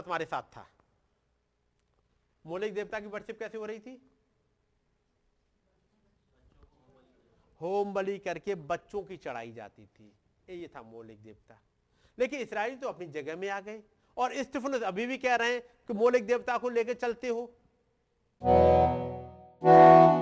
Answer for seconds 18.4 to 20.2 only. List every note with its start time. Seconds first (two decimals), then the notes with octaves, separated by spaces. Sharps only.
18.43 E2 B2 F#3 B3
19.63 E3 B3 D4 F#4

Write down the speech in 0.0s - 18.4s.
तुम्हारे साथ था। मोलेक देवता की वर्शिप कैसे हो रही थी? होम बलि करके बच्चों की चढ़ाई जाती थी। ये था मोलिक देवता। लेकिन इसराइल तो अपनी जगह में आ गए और स्टीफनस अभी भी कह रहे हैं कि मोलिक देवता को लेकर चलते हो।